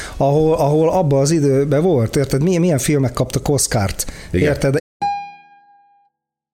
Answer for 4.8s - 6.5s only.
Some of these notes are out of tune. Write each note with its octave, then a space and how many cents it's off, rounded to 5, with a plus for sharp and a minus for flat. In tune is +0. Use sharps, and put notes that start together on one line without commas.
G#5 -45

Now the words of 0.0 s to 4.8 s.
ahol, ahol abban az időben volt, érted? Milyen, milyen filmek kaptak Oscárt, Igen. érted?